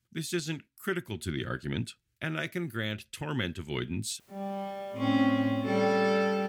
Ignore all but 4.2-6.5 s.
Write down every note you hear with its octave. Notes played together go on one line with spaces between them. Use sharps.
G3
A2 C4 C#4
G3 A4